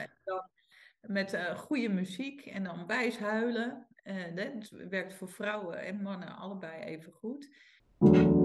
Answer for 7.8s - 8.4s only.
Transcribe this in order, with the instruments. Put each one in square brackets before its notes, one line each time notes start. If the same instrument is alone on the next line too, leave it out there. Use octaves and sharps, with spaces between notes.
[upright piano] E1 D2 D3 F#3